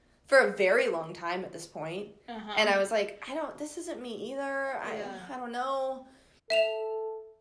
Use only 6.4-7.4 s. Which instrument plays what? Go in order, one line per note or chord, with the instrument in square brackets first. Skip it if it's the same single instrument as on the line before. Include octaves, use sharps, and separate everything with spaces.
[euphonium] A4 [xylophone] E5 E7 F7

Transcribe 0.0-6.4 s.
for a very long time at this point. Uh-huh. And I was like, I don't this isn't me either. I I don't know.